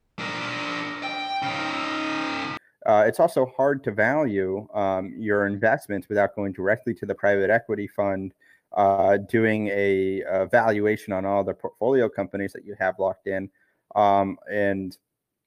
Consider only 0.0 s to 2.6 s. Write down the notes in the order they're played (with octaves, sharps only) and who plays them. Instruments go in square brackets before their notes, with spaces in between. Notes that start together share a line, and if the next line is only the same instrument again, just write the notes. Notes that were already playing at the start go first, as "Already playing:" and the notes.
[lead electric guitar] D4 A#4
G5
C#3 D#4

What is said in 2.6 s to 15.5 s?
uh, it's also hard to value um, your investments without going directly to the private equity fund, uh, doing a, a, valuation on all the portfolio companies that you have locked in, um, and